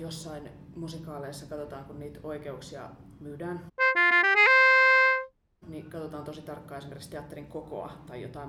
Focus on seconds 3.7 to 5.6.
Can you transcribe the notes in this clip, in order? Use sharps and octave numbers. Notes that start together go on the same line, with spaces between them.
C5
F4
F4
G4
G#4
C5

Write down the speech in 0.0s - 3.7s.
jossain musikaaleissa katsotaan, kun niitä oikeuksia myydään,